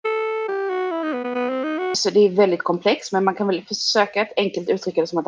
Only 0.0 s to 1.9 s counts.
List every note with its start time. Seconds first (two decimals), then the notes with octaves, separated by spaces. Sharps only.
0.05 A4
0.48 G4
0.70 F#4
0.91 E4
1.03 D#4
1.13 B3
1.24 B3
1.35 B3
1.49 C4
1.64 D#4
1.78 F#4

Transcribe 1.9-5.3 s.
det är väldigt komplext, men man kan väl försöka att enkelt uttrycka det som att